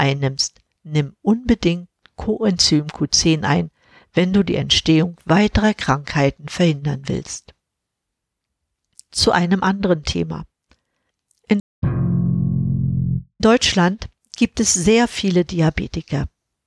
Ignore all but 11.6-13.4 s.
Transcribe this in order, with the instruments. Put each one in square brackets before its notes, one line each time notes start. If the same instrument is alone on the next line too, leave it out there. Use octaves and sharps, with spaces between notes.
[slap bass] F1 A2 C#3 F3